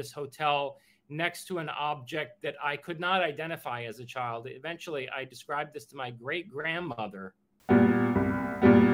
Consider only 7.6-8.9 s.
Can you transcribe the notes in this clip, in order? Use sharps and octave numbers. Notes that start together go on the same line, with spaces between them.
A#2 G3 B3
C2
A#2 G3 B3